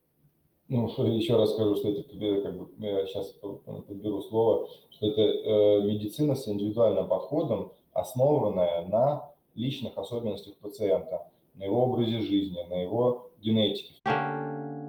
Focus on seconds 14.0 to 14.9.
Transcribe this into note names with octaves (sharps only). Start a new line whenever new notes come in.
D3 A#3 C#4 G4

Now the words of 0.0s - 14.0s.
еще раз скажу, что это, как бы, я сейчас подберу слово, что это медицина с индивидуальным подходом, основанная на личных особенностях пациента, на его образе жизни, на его генетике в